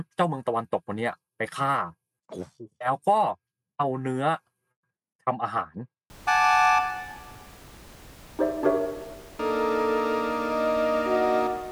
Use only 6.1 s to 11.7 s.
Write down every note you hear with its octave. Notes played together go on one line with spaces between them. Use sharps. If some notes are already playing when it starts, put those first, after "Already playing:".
F#5 G#5 A5 D6
D#4 G4 C5 D5 E5
D4 F#4 G4 A#4 C#5 E5
A#3 D4 D#4 A4
D#5
F#4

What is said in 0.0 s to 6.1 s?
เจ้าเมืองตะวันตกคนเนี้ยไปฆ่าแล้วก็เอาเนื้อทำอาหาร